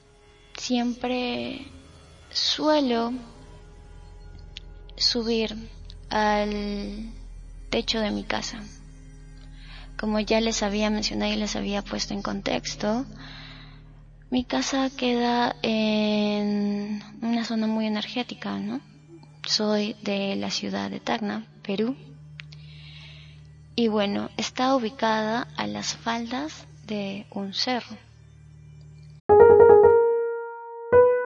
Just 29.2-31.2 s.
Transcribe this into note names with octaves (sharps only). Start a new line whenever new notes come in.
G#4
A#4
G#4
A#4
G#4
A#4
B4